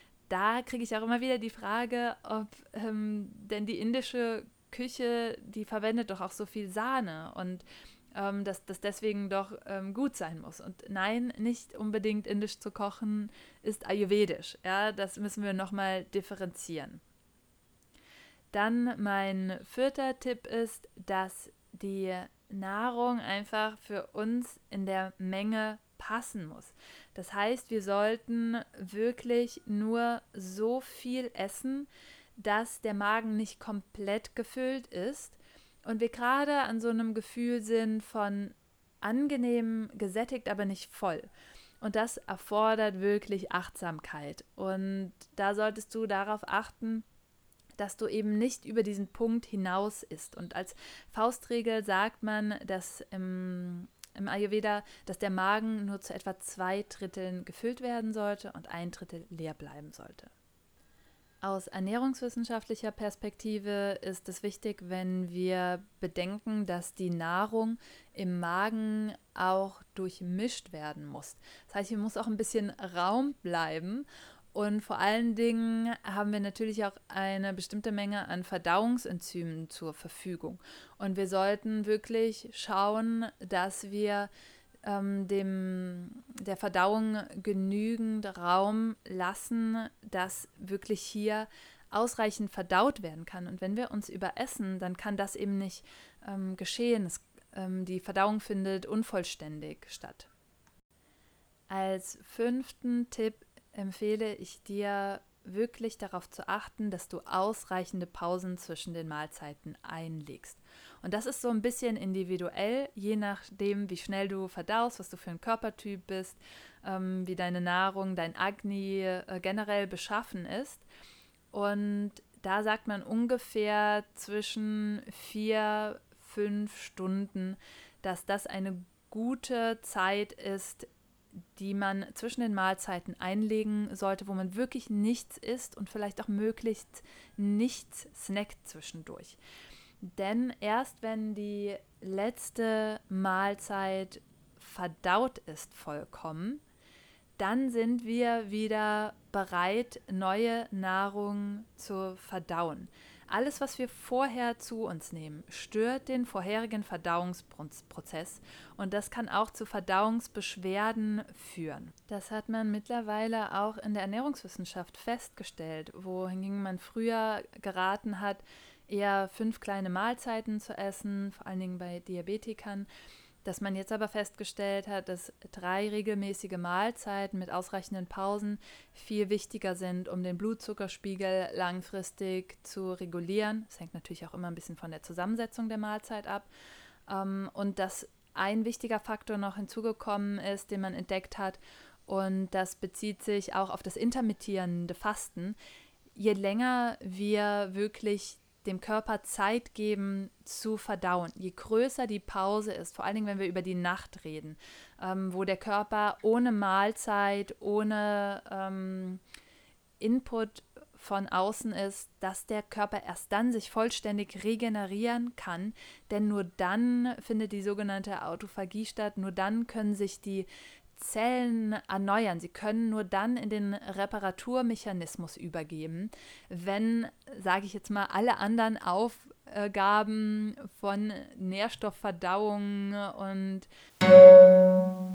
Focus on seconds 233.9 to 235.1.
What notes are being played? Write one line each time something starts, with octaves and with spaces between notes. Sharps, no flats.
F#3 C#5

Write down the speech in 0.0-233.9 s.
da kriege ich auch immer wieder die Frage, ob ähm, denn die indische Küche, die verwendet doch auch so viel Sahne und ähm, dass das deswegen doch ähm, gut sein muss. Und nein, nicht unbedingt indisch zu kochen ist ayurvedisch. Ja, das müssen wir nochmal differenzieren. Dann mein vierter Tipp ist, dass die Nahrung einfach für uns in der Menge passen muss. Das heißt, wir sollten wirklich nur so viel essen, dass der Magen nicht komplett gefüllt ist und wir gerade an so einem Gefühl sind von angenehm gesättigt, aber nicht voll. Und das erfordert wirklich Achtsamkeit. Und da solltest du darauf achten, dass du eben nicht über diesen Punkt hinaus isst. Und als Faustregel sagt man, dass im, im Ayurveda, dass der Magen nur zu etwa zwei Dritteln gefüllt werden sollte und ein Drittel leer bleiben sollte. Aus ernährungswissenschaftlicher Perspektive ist es wichtig, wenn wir bedenken, dass die Nahrung im Magen auch durchmischt werden muss. Das heißt, hier muss auch ein bisschen Raum bleiben. Und vor allen Dingen haben wir natürlich auch eine bestimmte Menge an Verdauungsenzymen zur Verfügung. Und wir sollten wirklich schauen, dass wir ähm, dem, der Verdauung genügend Raum lassen, dass wirklich hier ausreichend verdaut werden kann. Und wenn wir uns überessen, dann kann das eben nicht ähm, geschehen. Es, ähm, die Verdauung findet unvollständig statt. Als fünften Tipp empfehle ich dir wirklich darauf zu achten, dass du ausreichende Pausen zwischen den Mahlzeiten einlegst. Und das ist so ein bisschen individuell, je nachdem, wie schnell du verdaust, was du für ein Körpertyp bist, ähm, wie deine Nahrung, dein Agni äh, generell beschaffen ist. Und da sagt man ungefähr zwischen vier, fünf Stunden, dass das eine gute Zeit ist, die man zwischen den Mahlzeiten einlegen sollte, wo man wirklich nichts isst und vielleicht auch möglichst nichts snackt zwischendurch. Denn erst wenn die letzte Mahlzeit verdaut ist vollkommen, dann sind wir wieder bereit, neue Nahrung zu verdauen. Alles, was wir vorher zu uns nehmen, stört den vorherigen Verdauungsprozess und das kann auch zu Verdauungsbeschwerden führen. Das hat man mittlerweile auch in der Ernährungswissenschaft festgestellt, wohingegen man früher geraten hat, eher fünf kleine Mahlzeiten zu essen, vor allen Dingen bei Diabetikern dass man jetzt aber festgestellt hat, dass drei regelmäßige Mahlzeiten mit ausreichenden Pausen viel wichtiger sind, um den Blutzuckerspiegel langfristig zu regulieren. Das hängt natürlich auch immer ein bisschen von der Zusammensetzung der Mahlzeit ab. Ähm, und dass ein wichtiger Faktor noch hinzugekommen ist, den man entdeckt hat, und das bezieht sich auch auf das intermittierende Fasten. Je länger wir wirklich dem Körper Zeit geben zu verdauen. Je größer die Pause ist, vor allen Dingen, wenn wir über die Nacht reden, ähm, wo der Körper ohne Mahlzeit, ohne ähm, Input von außen ist, dass der Körper erst dann sich vollständig regenerieren kann, denn nur dann findet die sogenannte Autophagie statt, nur dann können sich die Zellen erneuern. Sie können nur dann in den Reparaturmechanismus übergeben, wenn, sage ich jetzt mal, alle anderen Aufgaben von Nährstoffverdauung und